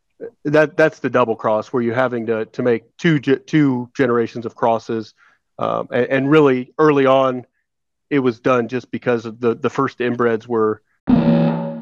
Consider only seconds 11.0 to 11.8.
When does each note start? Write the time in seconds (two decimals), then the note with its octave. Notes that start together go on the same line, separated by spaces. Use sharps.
11.09 B3
11.12 A#3
11.15 E3